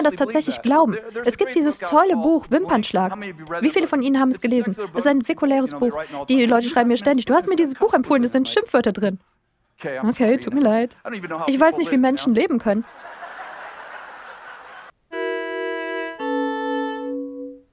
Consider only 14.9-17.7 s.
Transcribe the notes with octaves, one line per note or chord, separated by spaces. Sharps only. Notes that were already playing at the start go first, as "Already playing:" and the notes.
E4 F#4 A#4
C#4 A4 B4